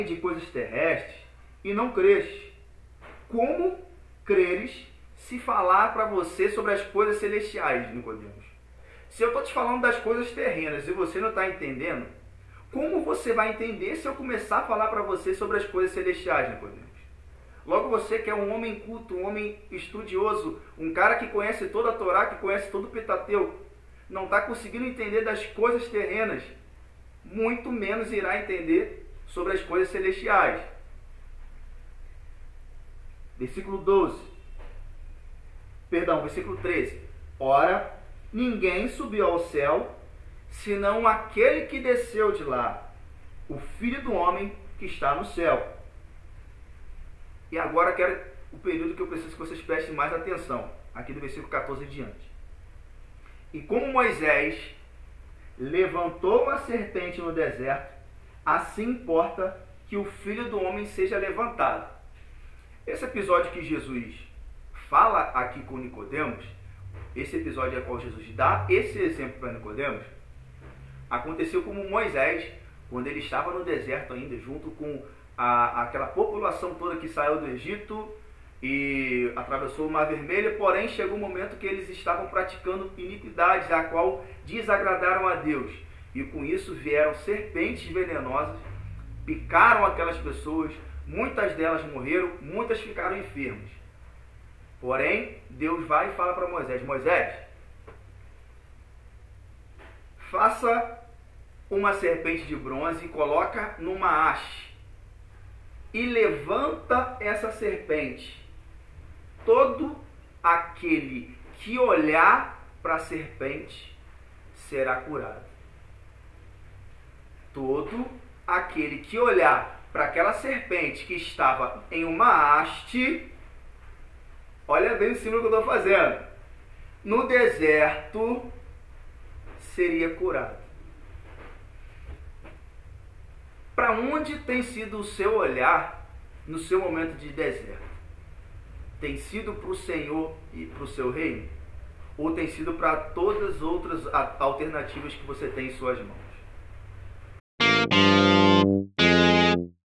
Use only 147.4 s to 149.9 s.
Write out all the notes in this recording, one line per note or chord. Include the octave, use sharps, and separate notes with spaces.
A1 A#3
G2 F3
F2 G#3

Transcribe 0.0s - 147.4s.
de coisas terrestres e não crestes, como creres se falar para você sobre as coisas celestiais, Nicodemos? Se eu estou te falando das coisas terrenas e você não está entendendo, como você vai entender se eu começar a falar para você sobre as coisas celestiais, Nicodemos? Logo você que é um homem culto, um homem estudioso, um cara que conhece toda a Torá, que conhece todo o Pentateuco, não está conseguindo entender das coisas terrenas, muito menos irá entender sobre as coisas celestiais. Versículo 12. Perdão, versículo 13. Ora, ninguém subiu ao céu, senão aquele que desceu de lá, o Filho do Homem que está no céu. E agora quero o período que eu preciso que vocês prestem mais atenção, aqui do versículo 14 em diante. E como Moisés levantou a serpente no deserto, assim importa que o filho do homem seja levantado. Esse episódio que Jesus fala aqui com Nicodemos, esse episódio é qual Jesus dá esse exemplo para Nicodemos, aconteceu como Moisés, quando ele estava no deserto ainda, junto com a, aquela população toda que saiu do Egito e atravessou o Mar Vermelho, porém chegou um momento que eles estavam praticando iniquidades, a qual desagradaram a Deus. E com isso vieram serpentes venenosas, picaram aquelas pessoas, muitas delas morreram, muitas ficaram enfermas. Porém, Deus vai e fala para Moisés: Moisés, faça uma serpente de bronze e coloca numa haste e levanta essa serpente. Todo aquele que olhar para a serpente será curado. Todo aquele que olhar para aquela serpente que estava em uma haste, olha bem o símbolo que eu estou fazendo. No deserto seria curado. Para onde tem sido o seu olhar no seu momento de deserto? Tem sido para o Senhor e para o seu reino? Ou tem sido para todas as outras alternativas que você tem em suas mãos?